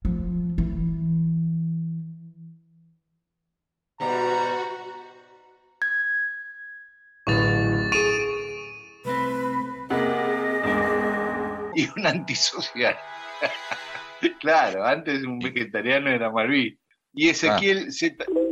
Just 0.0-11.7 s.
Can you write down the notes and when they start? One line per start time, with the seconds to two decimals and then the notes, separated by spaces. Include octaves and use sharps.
0.05 F3
0.58 E3
4.00 G#2 B2 G3 F#4 A#5
5.82 G#6
7.27 D1 A1 C#6 A6 F7
7.92 G#4 C#6 D7 D#7 F7
9.05 C2 A3 C4 B4
9.90 C3 A#3 G4 G#4 D#5 F#5
10.63 A1 E2 G#2 D4 A#4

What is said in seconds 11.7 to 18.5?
y un antisocial. claro, antes un vegetariano era mal visto. Y Ezequiel, Z,